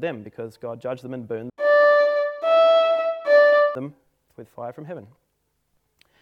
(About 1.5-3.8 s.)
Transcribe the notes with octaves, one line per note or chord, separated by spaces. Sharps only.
D5
E5
D5